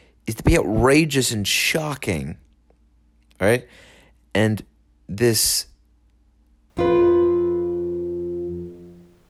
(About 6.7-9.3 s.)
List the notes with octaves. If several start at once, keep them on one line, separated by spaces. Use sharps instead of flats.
F2 F4 B4